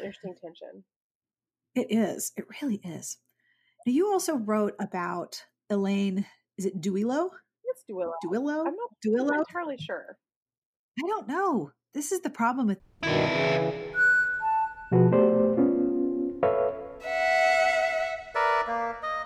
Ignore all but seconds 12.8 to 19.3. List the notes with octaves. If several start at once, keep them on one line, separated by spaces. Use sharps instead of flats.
G2 B2 D#3 D4 E4
C#3 E3
F#6
A5
B2 F3 F#4 G#4 B4
A3 B3 G4 C5 D5
B3 C#4 F4
A4 B4 C#5 E5 F5
E5 F#5
A#4 B4 D5 E5
A#3
D#5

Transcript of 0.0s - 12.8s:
an interesting tension. It is. It really is. Now you also wrote about elaine is it duillo? It's duillo. Duillo? I'm not, duillo? I'm not entirely sure. I don't know this is the problem with